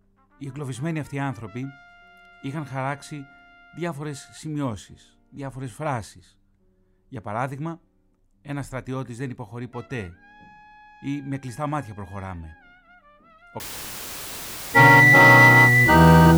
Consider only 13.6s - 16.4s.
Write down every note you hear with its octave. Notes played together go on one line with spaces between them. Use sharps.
B2 D3 C#4 A#4 B6
B2 D#3 F#3 C#4
E2 E3 D#4 G4 F#6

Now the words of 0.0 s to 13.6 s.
οι εγκλωβισμένοι αυτοί άνθρωποι είχαν χαράξει διάφορες σημειώσεις, διάφορες φράσεις. Για παράδειγμα, ένας στρατιώτης δεν υποχωρεί ποτέ ή με κλειστά μάτια προχωράμε. Ο